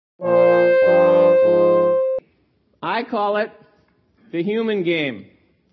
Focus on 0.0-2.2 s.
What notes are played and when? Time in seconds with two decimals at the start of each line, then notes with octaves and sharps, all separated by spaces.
0.21 A#2 F3 C5
0.82 G2 F3
1.43 G#2 F3